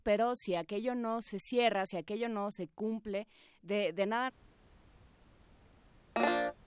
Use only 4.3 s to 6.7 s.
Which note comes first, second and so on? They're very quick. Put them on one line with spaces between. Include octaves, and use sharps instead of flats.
A#3 F#3 D4 F3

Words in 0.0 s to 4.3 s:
pero si aquello no se cierra, si aquello no se cumple, de, de nada